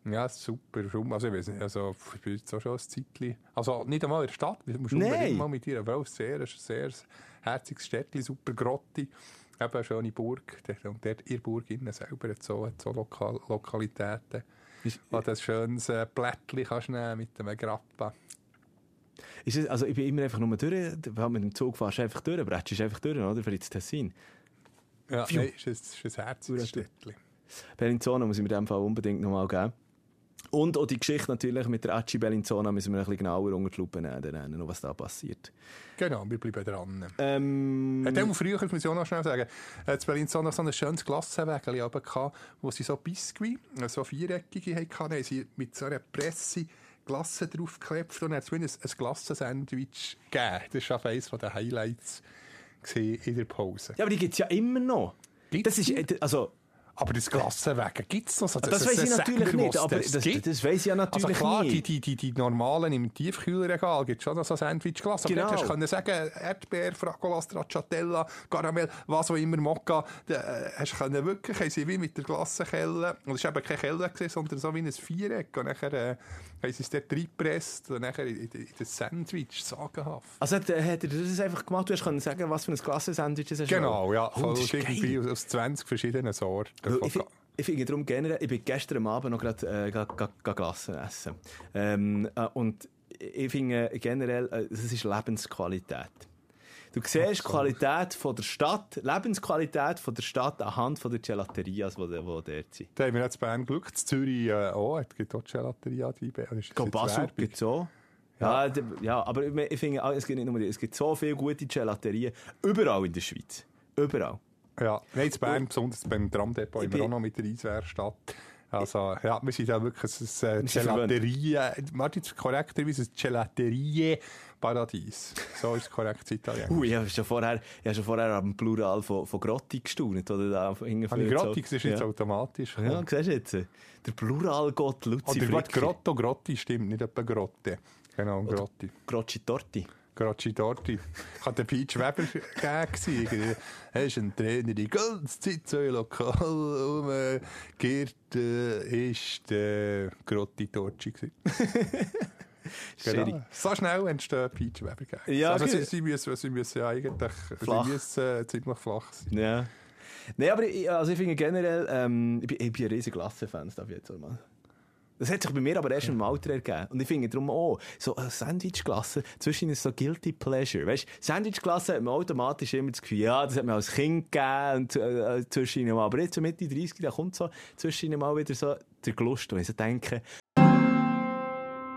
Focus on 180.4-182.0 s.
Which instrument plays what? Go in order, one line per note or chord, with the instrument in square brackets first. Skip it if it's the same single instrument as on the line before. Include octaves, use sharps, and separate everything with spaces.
[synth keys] D#3 F#3 A#3 [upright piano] C4